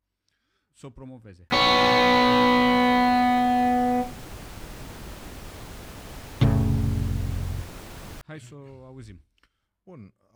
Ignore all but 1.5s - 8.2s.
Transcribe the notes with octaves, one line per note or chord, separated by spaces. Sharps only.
B3 C#5
F1 A2 C#3